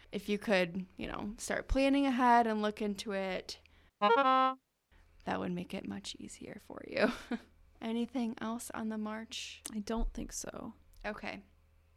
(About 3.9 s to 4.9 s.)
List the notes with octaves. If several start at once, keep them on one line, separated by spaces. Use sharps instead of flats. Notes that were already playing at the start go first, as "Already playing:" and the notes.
G#3
A#4
C#4
C4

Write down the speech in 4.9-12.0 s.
that would make it much easier for you. Anything else on the march? I don't think so. Okay.